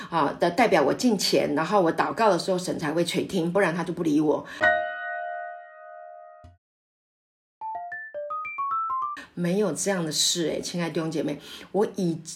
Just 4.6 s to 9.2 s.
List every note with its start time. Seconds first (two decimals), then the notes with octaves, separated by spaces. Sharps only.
4.61 D#5 F5 F#6 A#6
7.61 A5
7.75 F5
7.92 A6
8.14 D5
8.30 D#6
8.45 D7
8.58 C#6
8.71 E6
8.90 C6
9.02 D6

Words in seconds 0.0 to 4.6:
啊的代表我敬虔，然后我祷告的时候神才会垂听，不然他就不理我，